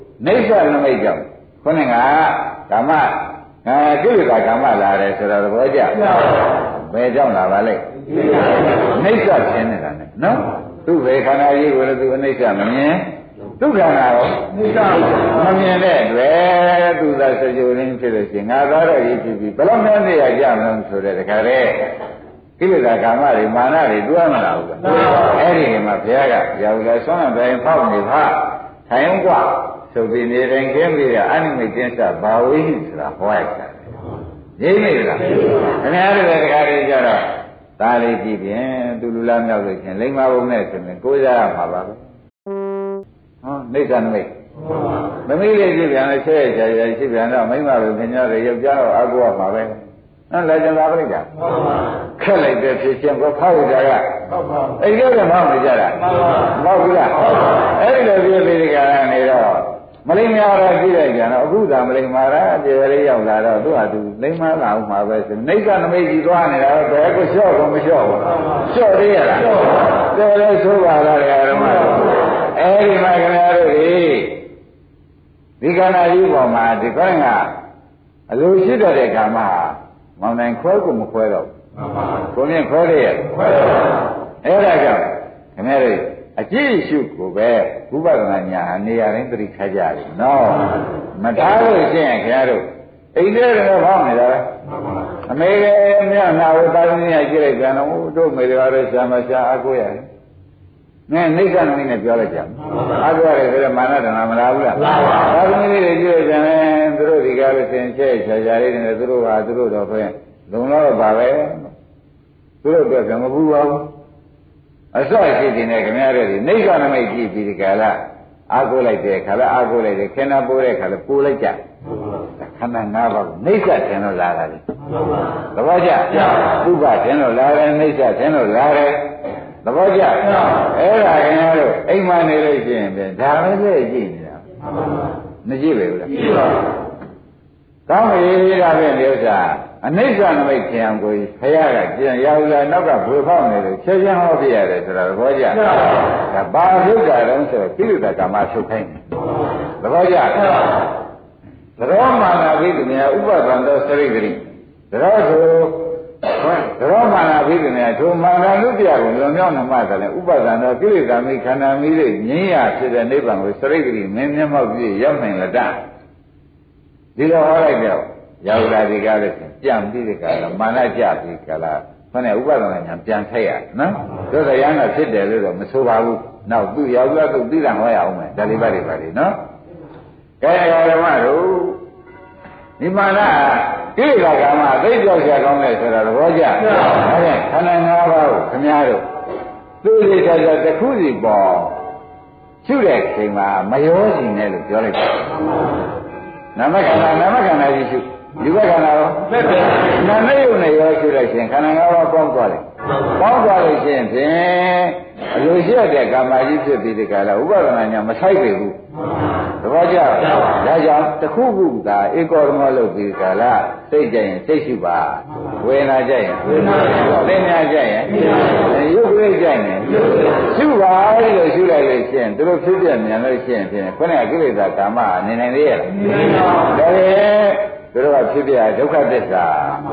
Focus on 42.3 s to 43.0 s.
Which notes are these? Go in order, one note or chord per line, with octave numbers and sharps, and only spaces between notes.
G3